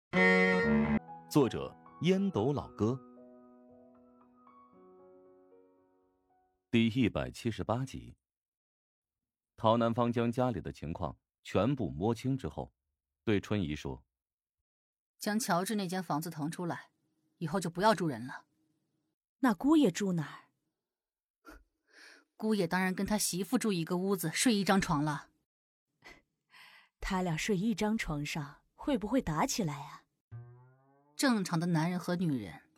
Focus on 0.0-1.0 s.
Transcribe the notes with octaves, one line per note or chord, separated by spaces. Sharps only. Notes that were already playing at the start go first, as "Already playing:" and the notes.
F#3 A#4
D2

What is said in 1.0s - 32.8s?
作者烟斗老哥，第一百七十八集。陶南方将家里的情况全部摸清之后，对春姨说：“将乔治那间房子腾出来，以后就不要住人了。那姑爷住哪儿？”姑爷当然跟他媳妇住一个屋子，睡一张床了。他俩睡一张床上，会不会打起来啊？正常的男人和女人